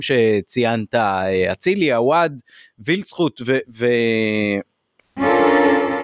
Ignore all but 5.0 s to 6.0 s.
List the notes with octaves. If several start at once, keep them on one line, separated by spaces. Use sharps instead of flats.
C#4 D4 F4 A4 A#4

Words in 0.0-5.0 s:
שציינת אצילי עווד וילצחוט ו... ו...